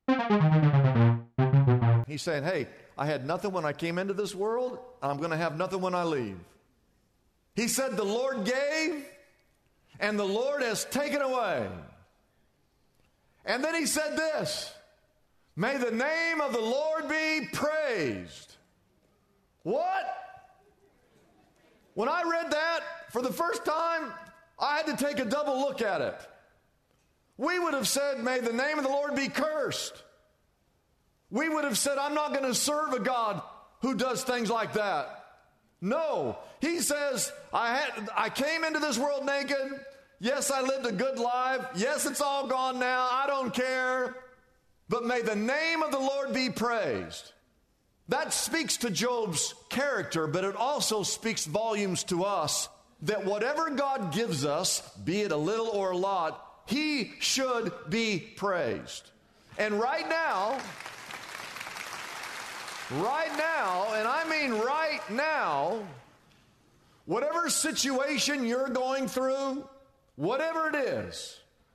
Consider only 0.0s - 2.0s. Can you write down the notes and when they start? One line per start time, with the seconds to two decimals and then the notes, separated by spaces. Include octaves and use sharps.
0.08 C4
0.19 A#3
0.30 G#3
0.40 D#3
0.51 D#3
0.62 D3
0.73 C#3
0.84 C3
0.95 A#2
1.38 C3
1.53 C#3
1.67 B2
1.81 A#2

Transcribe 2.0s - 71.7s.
He's saying, Hey, I had nothing when I came into this world, I'm going to have nothing when I leave. He said, The Lord gave, and the Lord has taken away. And then he said this May the name of the Lord be praised. What? When I read that for the first time, I had to take a double look at it. We would have said, May the name of the Lord be cursed. We would have said, I'm not going to serve a God who does things like that. No, he says, I, had, I came into this world naked. Yes, I lived a good life. Yes, it's all gone now. I don't care. But may the name of the Lord be praised. That speaks to Job's character, but it also speaks volumes to us that whatever God gives us, be it a little or a lot, he should be praised. And right now, right now, and I mean right now, whatever situation you're going through, whatever it is,